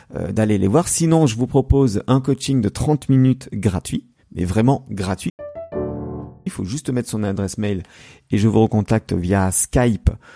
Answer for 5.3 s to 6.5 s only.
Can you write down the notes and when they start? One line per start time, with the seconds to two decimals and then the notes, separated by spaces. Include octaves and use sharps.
5.39 D5
5.55 E5
5.72 E1 D2 D3 F#3 A3 D5